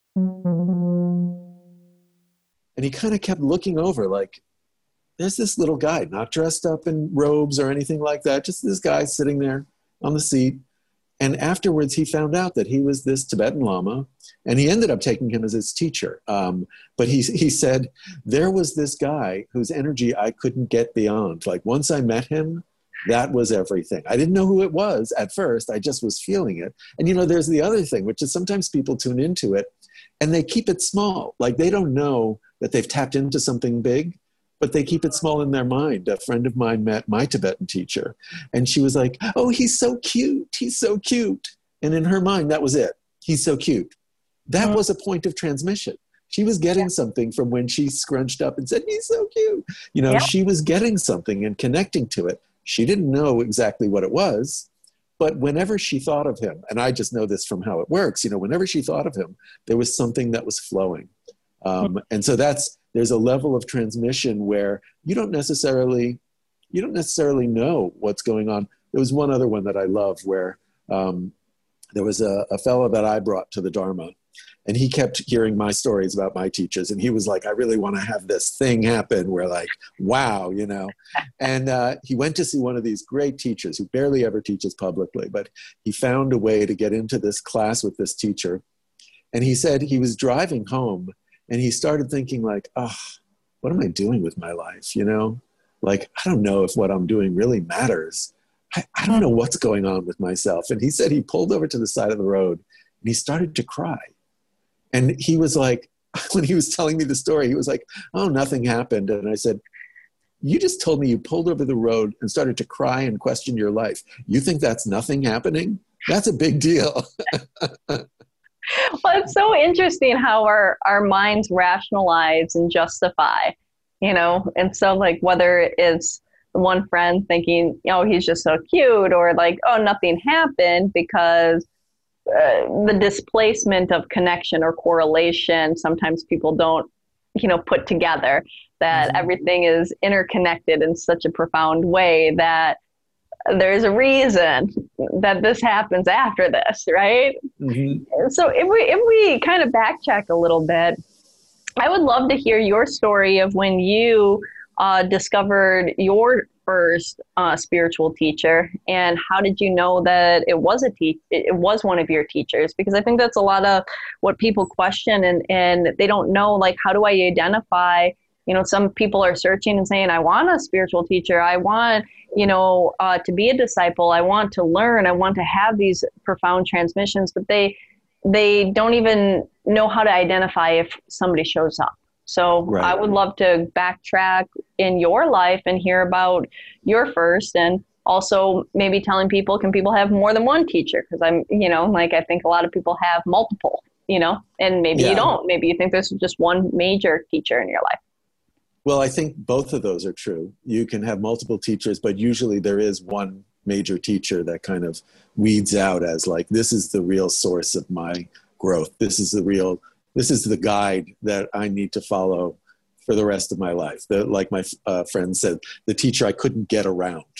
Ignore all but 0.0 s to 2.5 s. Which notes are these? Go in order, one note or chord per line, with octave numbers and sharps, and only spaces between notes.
F#3
F3
E3
F3
F#3
F3